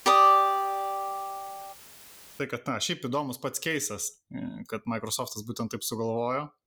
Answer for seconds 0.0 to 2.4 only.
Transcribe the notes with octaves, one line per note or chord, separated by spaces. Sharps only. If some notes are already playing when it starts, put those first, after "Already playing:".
G4 D5 D#6